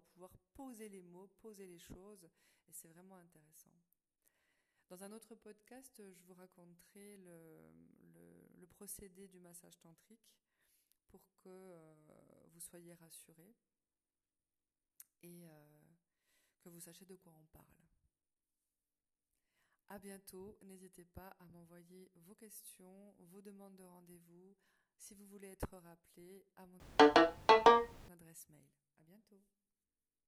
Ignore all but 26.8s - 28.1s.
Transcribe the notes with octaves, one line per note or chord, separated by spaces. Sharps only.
D3
E3
A3
A#3